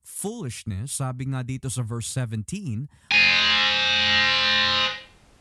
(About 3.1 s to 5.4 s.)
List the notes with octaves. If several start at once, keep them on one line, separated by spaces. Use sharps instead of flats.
C5 G#5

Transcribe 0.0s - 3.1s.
foolishness, sabi nga dito sa verse 17,